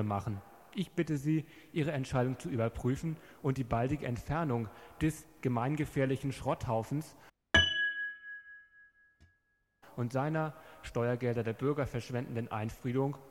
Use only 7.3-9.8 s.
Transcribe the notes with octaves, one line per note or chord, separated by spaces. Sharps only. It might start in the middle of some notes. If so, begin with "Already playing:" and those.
G#6 F#7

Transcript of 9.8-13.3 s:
und seiner Steuergelder der Bürger verschwendenden Einfriedung